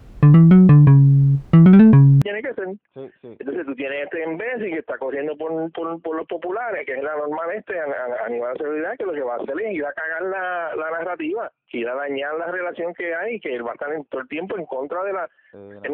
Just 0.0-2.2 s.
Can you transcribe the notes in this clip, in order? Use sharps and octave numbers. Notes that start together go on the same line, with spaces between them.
D3
E3
F#3
D3
C#3
E3
F#3
G3
A3
C#3